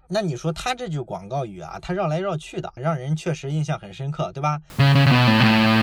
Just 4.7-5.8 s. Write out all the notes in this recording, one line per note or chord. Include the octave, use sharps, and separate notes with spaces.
C#3
C#3
C#3
B2
A2
B2
A2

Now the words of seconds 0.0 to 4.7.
那你说他这句广告语啊，他绕来绕去的，让人确实印象很深刻，对吧？